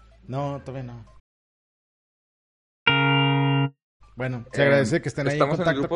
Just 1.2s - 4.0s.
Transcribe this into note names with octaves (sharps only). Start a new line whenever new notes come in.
C#3 A#4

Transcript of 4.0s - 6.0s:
Bueno, se Eh, agradece que estén ahí en contacto grupo.